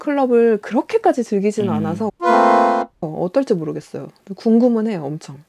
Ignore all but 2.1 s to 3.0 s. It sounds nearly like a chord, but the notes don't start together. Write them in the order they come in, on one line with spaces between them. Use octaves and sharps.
F4 B4 A#3 A3 C4